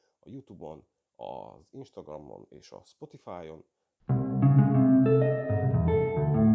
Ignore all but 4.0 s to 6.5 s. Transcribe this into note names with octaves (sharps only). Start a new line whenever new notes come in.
C2
C#3
G#3
C3
A4
D#5
G#2
C2
E2
A4
D2
A2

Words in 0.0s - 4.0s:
a YouTube-on, az Instagramon és a Spotify-on,